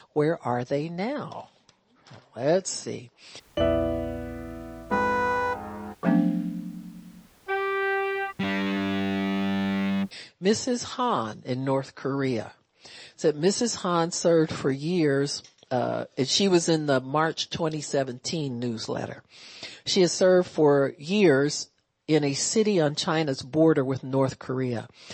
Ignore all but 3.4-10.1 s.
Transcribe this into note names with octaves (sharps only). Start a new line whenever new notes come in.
A#1 E2 B3 E4 D5 E5 F#7
F2 G#2 B4
F3 F#3 A3 B3 C#4 D4
G4
G3 D4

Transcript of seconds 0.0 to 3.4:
Where are they now? Let's see.